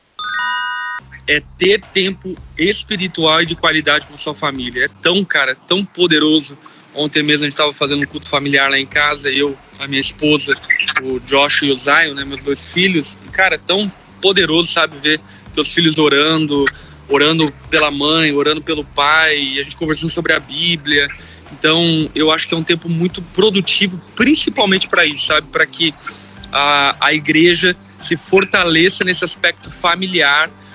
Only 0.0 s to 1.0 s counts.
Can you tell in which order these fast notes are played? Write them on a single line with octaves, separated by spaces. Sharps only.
D#6 F#6 G6 A#6 B5